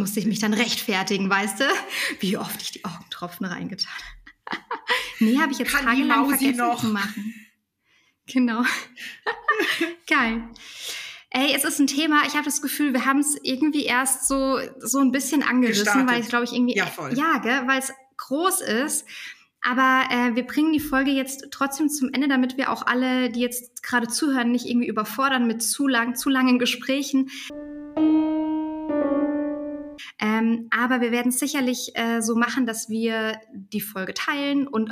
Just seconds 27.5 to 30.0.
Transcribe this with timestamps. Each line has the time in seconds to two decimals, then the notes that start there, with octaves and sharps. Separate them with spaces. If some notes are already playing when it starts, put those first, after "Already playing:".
Already playing: D4
27.97 D#4
28.89 D4
29.01 C#4
29.13 D4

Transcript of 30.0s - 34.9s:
Ähm, aber wir werden es sicherlich äh, so machen, dass wir die Folge teilen und